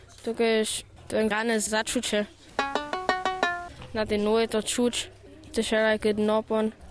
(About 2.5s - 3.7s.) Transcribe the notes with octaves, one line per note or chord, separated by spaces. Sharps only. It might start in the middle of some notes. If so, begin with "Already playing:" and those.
C#4
D4
F#4
F#4
F#4
F4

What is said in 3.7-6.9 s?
na ty noje to čuč, ty šelajky dno pon,